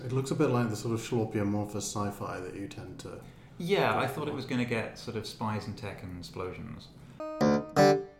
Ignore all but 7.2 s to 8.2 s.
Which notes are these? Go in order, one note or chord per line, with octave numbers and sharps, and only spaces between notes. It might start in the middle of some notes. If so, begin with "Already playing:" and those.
Already playing: D#4
D2
D3 G3